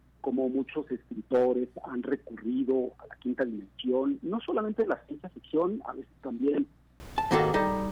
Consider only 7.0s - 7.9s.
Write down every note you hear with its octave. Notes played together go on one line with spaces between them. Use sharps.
A5
D#2 G#2 D#3 A#3 F#4 A4
G3 D#4 A4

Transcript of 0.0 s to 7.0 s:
como muchos escritores han recurrido a la quinta dimensión, no solamente en la ciencia ficción, a veces también